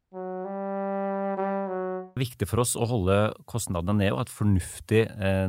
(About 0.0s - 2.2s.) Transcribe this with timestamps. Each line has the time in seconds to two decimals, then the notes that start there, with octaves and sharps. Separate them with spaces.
0.14 F#3
0.45 G3
1.37 G3
1.68 F#3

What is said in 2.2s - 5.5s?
er viktig for oss å holde kostnadene ned og ha et fornuftig eh,